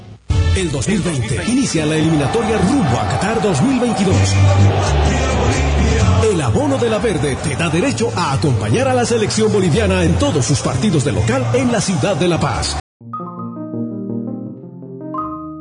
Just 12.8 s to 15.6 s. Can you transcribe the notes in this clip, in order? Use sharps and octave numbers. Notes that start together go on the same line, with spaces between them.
A#2
D#6
F3
C6
A#2 D#6
D#4
A#2
G3
A#2
C4
C3
F3
C3
D#4
C6
D#2 D#6
D#3